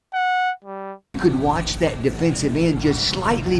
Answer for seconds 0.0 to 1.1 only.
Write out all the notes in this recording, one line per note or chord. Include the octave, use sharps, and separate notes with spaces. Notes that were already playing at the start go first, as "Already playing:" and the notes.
F#5
G3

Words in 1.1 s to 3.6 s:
could watch that defensive end just slightly